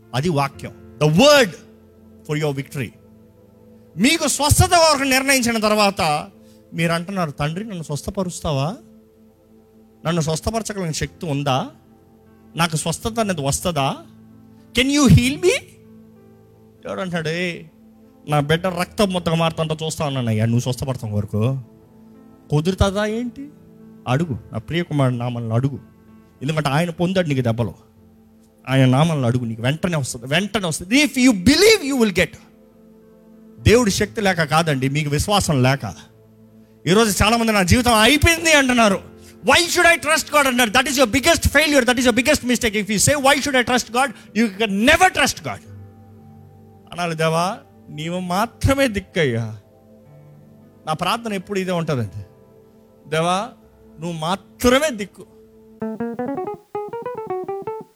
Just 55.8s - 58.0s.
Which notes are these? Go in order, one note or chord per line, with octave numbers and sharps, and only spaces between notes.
A3
A#3
B3
C#4
F#4
G#4
G#4
A#4
B4
A4
F#4
G4
A4